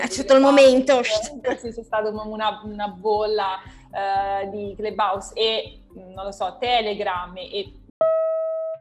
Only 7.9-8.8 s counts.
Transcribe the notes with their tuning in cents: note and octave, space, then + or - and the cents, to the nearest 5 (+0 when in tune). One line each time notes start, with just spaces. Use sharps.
E5 -40